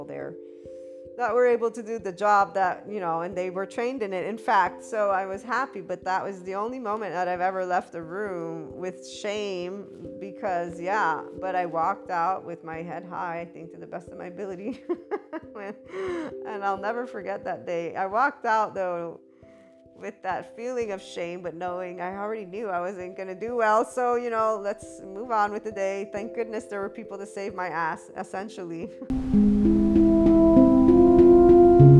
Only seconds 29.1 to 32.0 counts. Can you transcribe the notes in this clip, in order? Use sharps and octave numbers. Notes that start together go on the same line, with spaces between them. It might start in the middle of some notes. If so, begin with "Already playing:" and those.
Already playing: C4
G#3
E4
E4
E4
C4
F4
F4
F4
C#3